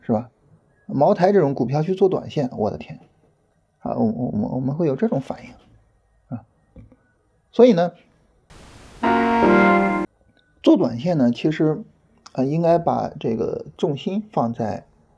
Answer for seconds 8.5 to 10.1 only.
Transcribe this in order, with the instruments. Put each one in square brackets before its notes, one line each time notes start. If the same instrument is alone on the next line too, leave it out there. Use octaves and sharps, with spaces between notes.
[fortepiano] F#2 F4 F#4 [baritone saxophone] A#3
[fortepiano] F3 [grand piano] G3 D#4 [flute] F4